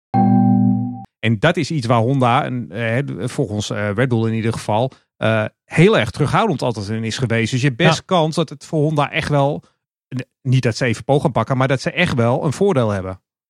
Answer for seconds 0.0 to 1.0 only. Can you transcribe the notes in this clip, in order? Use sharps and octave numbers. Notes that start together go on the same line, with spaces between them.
A#2 G3 B3 G5